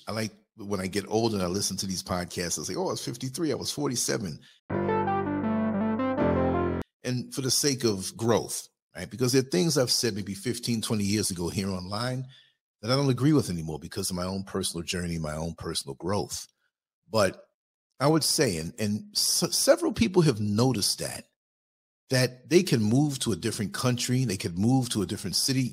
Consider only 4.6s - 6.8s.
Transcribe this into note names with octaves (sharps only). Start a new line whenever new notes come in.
G1 G2 G3 F4
A4
G4
D4
A3
G3
A3
C4
F1 F2 C3 A3 D4
C4
F4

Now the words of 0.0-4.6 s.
I like when I get older and I listen to these podcasts, I say, oh, I was 53, I was 47.